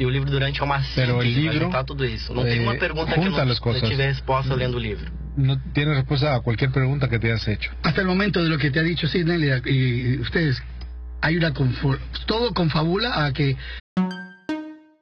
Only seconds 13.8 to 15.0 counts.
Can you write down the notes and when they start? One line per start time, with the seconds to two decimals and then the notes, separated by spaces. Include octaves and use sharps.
13.97 F#3
14.11 G6
14.49 D#4